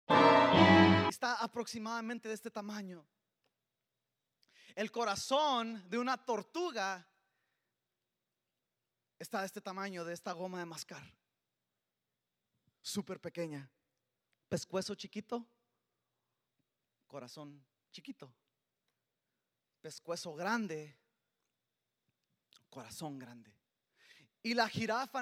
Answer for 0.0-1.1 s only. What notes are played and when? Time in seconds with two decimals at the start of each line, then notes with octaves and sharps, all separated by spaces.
0.10 F#2 B2 D4 A#4 C5 E5 A5
0.53 G2 F#3 E4 F#4 G#4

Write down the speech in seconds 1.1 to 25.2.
está aproximadamente de este tamaño. El corazón de una tortuga está de este tamaño, de esta goma de mascar. Súper pequeña. Pescuezo chiquito, corazón chiquito. Pescuezo grande, corazón grande. Y la jirafa